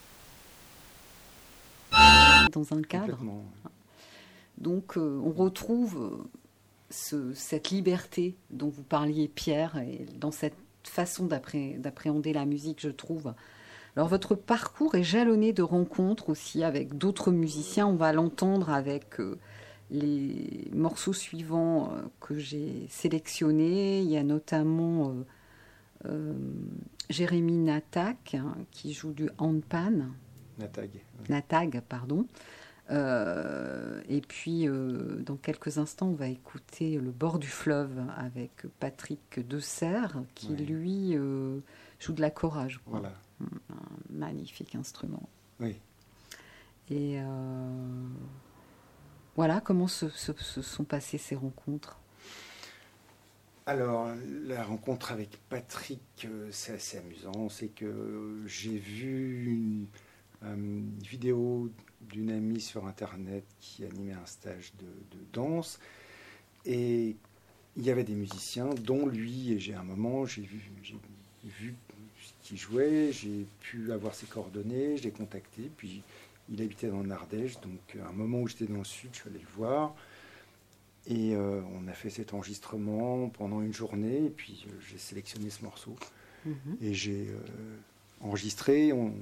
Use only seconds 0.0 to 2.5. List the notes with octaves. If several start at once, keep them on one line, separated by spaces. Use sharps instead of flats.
D2 A5 E6 F6 G6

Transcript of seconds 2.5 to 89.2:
dans un cadre. Donc euh, on retrouve ce- cette liberté dont vous parliez, Pierre, et dans cette façon d'appré- d'appréhender la musique, je trouve. Alors votre parcours est jalonné de rencontres aussi avec d'autres musiciens. On va l'entendre avec euh, les morceaux suivants euh, que j'ai sélectionnés. Il y a notamment euh, Jérémy Natak hein, qui joue du handpan. Natag. Natag, pardon. Euh, et puis, euh, dans quelques instants, on va écouter Le bord du fleuve avec Patrick Deserre, qui lui euh, joue de la cora, je crois. Voilà. Un magnifique instrument. Oui. Et voilà comment se, se- se sont passées ces rencontres. Alors, la rencontre avec Patrick, c'est assez amusant. C'est que j'ai vu une, une vidéo d'une amie sur Internet qui animait un stage de, de danse. Et il y avait des musiciens, dont lui. Et j'ai un moment, j'ai vu, j'ai vu ce qu'il jouait, j'ai pu avoir ses coordonnées, je l'ai contacté. Puis il habitait dans l'Ardèche. Donc, à un moment où j'étais dans le sud, je suis allé le voir. Et euh, on a fait cet enregistrement pendant une journée, et puis euh, j'ai sélectionné ce morceau. Et j'ai euh, enregistré, on,